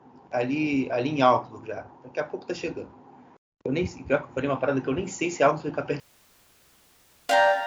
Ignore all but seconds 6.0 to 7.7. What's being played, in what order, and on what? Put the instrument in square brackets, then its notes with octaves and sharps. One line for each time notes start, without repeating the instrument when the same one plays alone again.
[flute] D5 [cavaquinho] F5 G5 A#5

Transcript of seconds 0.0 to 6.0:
ali, ali em Augsburg já. Daqui a pouco tá chegando. Eu nem sei, eu falei uma parada que eu nem sei se Augsburg fica perto